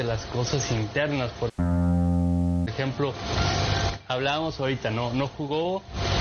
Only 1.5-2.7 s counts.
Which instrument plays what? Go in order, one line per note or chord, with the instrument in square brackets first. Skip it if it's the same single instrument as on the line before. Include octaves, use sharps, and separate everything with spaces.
[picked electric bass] F2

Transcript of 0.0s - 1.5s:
las cosas internas? Por